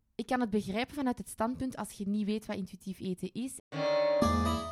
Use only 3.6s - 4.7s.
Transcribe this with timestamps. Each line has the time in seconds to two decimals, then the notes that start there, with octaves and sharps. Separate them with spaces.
3.72 D3 D#3 C#4
4.22 E2 G#2 A#3 G#4 D5
4.45 E4 D#5 A#5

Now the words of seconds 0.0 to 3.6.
ik kan het begrijpen vanuit het standpunt als je niet weet wat intuïtief eten is